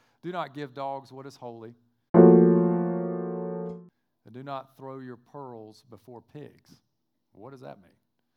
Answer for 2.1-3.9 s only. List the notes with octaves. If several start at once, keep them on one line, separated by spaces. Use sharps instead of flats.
F3 A3 A#3 F#4 C#5